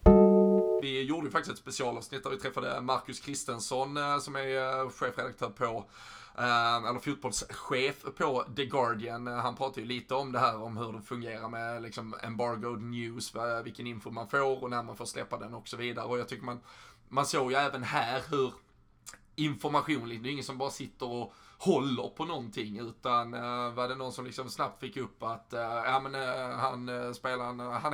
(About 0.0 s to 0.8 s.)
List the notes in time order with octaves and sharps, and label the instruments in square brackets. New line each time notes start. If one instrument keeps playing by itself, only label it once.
[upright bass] G3 F4 [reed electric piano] F#4 A4 D#5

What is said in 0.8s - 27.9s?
Vi gjorde ju faktiskt ett specialavsnitt där vi träffade Marcus Kristensson eh, som är eh, chefredaktör på eh, eller fotbollschef på The Guardian. han pratar ju lite om det här om hur det fungerar med liksom embargoed news, vilken info man får och när man får släppa den och så vidare. Och jag tycker man, man såg ju även här hur information, det är ingen som bara sitter och håller på någonting utan uh, var det någon som liksom snabbt fick upp att uh, ja men uh, han uh, spelaren, han